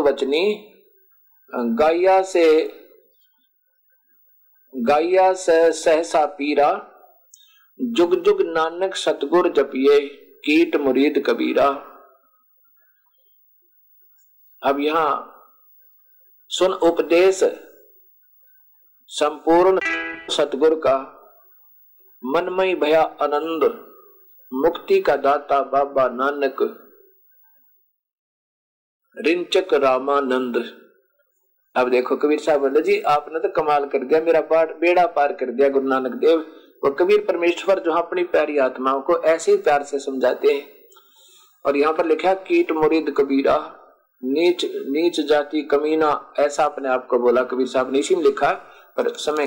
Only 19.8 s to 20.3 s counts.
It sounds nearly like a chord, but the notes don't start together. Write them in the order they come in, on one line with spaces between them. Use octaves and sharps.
G4 E4 G#4 B4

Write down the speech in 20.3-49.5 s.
सतगुर का मनमय भया आनंद मुक्ति का दाता बाबा नानक रिंचक रामानंद। अब देखो कबीर साहब बोले जी, आपने तो कमाल कर दिया, मेरा पार बेड़ा पार कर दिया, गुरु नानक देव। और कबीर परमेश्वर जो अपनी प्यारी आत्माओं को ऐसे ही प्यार से समझाते हैं। और यहाँ पर लिखा, कीट मुरीद कबीरा नीच नीच जाति कमीना, ऐसा अपने आप को बोला, कबीर साहब ने इसी में लिखा, पर समय